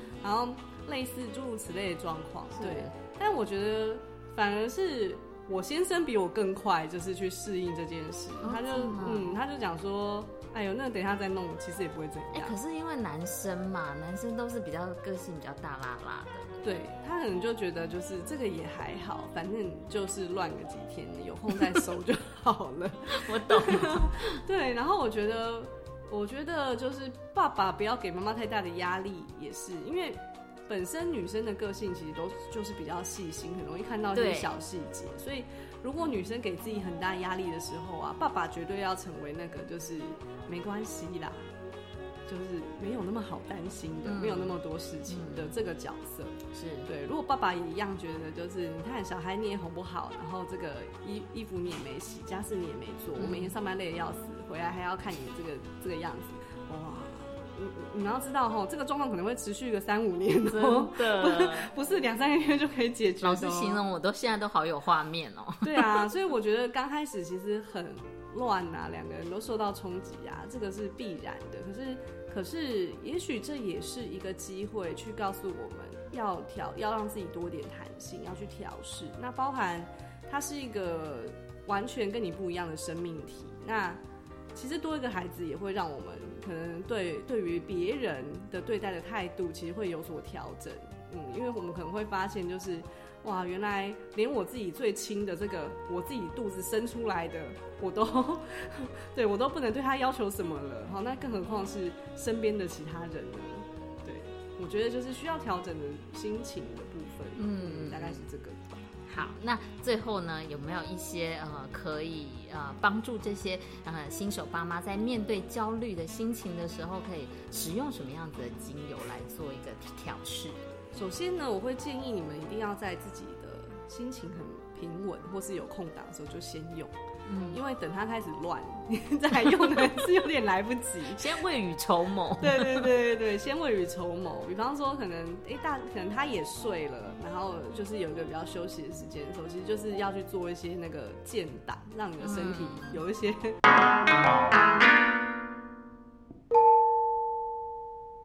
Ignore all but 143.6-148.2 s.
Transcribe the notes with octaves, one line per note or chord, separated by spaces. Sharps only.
B2 F3 G#3 A#3 C#4
B2 G#3
D3 D#4
F2 B2
E3 G#3 A3
A#3 B3 D4 F4
A#4 A5